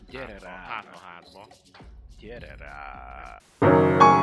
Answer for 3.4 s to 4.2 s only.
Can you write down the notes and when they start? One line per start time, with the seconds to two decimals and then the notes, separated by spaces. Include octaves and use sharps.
3.62 F#1 F#2 D#3 F#3 C#4
4.00 G#5 C#6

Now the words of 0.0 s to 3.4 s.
Gyere hátba, rá. hátba, hátba. Gyere rá.